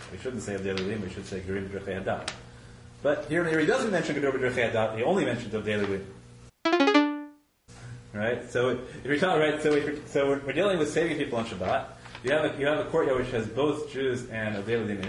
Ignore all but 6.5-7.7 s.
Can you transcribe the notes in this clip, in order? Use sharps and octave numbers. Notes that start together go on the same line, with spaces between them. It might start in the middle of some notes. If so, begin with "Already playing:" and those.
E4
F4
C#4
G#4
D4